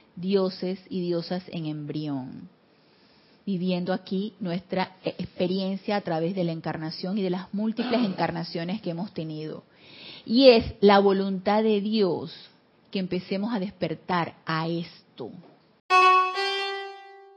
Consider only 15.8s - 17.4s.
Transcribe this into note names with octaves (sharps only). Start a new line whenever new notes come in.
F#4
G4